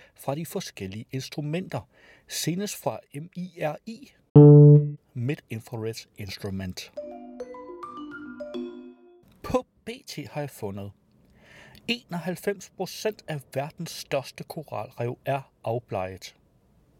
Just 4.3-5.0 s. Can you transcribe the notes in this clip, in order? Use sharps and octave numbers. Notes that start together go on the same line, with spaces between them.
D3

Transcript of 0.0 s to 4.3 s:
fra de forskellige instrumenter, senest fra MIRI,